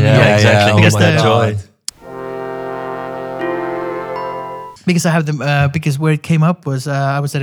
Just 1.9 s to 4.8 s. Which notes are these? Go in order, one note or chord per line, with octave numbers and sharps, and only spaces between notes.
C3 F3 G4 A#4
E4 F4 A4 C5
B5